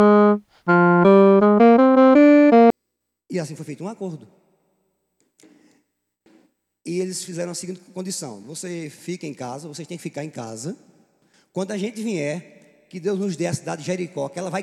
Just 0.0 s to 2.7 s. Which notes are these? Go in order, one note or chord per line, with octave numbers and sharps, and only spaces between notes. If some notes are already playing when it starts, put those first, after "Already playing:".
Already playing: G#3
F3
G3
G#3
A#3
C4
C4
D4
A#3